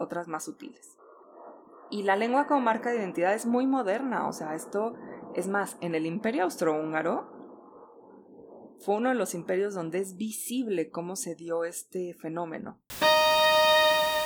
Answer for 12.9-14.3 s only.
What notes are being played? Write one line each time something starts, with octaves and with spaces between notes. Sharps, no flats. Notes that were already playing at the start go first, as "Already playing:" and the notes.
D#5 A#5